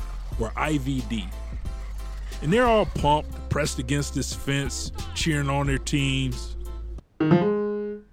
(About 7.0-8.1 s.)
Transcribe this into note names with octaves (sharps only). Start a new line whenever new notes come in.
D#3
F3
G#3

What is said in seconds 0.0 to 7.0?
or IVD. And they're all pumped, pressed against this fence, cheering on their teams.